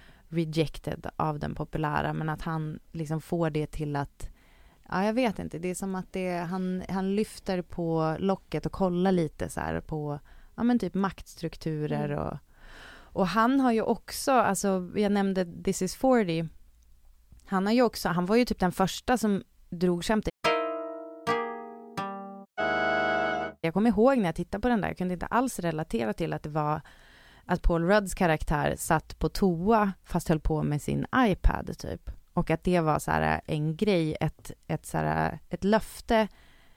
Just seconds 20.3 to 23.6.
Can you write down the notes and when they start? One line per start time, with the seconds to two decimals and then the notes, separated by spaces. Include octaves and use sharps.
20.44 D#4 E4 A#4 C5 D#5 F5
21.27 A#3 G4 G#4
21.97 G3
22.59 D#2 G#3 E4 E5 F#5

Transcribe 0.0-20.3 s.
rejected av den populära, men att han liksom får det till att Ja, jag vet inte. Det är som att det, han, han lyfter på locket och kollar lite så här på, ja men typ maktstrukturer Mm. och, och han har ju också, alltså jag nämnde This is 40, han har ju också, han var ju typ den första som drog skämtet.